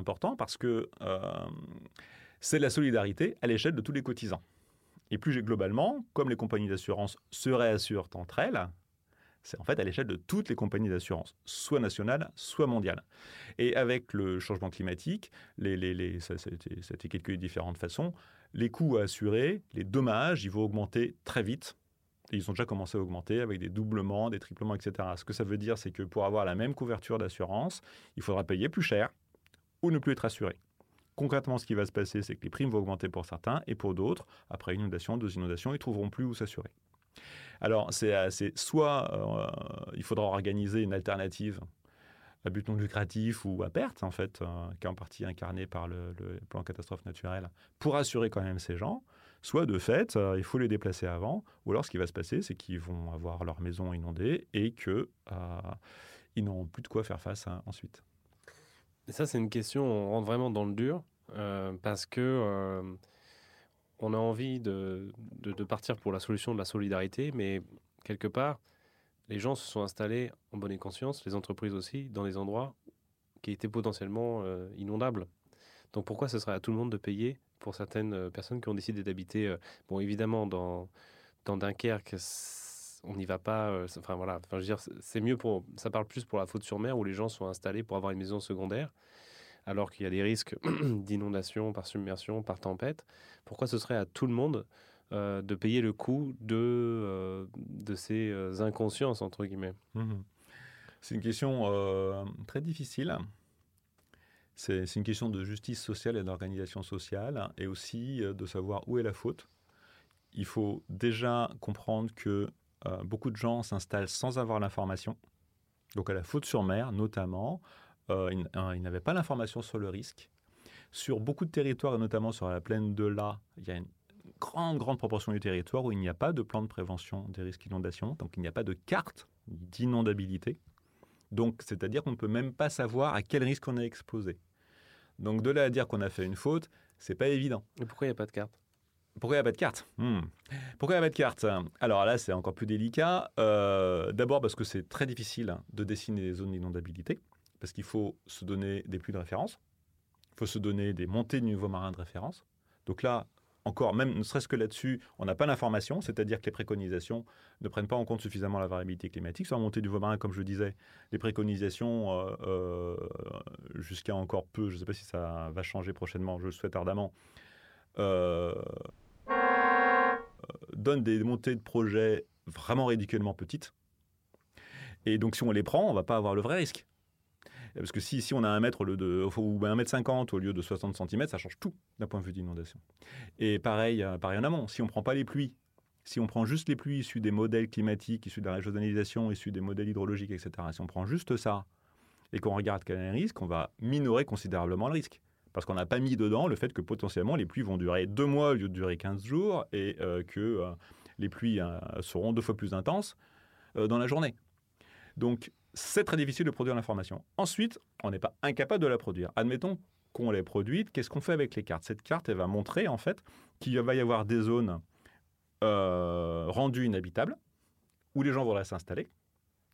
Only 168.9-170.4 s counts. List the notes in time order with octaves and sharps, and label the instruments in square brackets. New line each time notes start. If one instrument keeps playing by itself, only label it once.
[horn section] A3 B3 C4 A#4 C5 C#5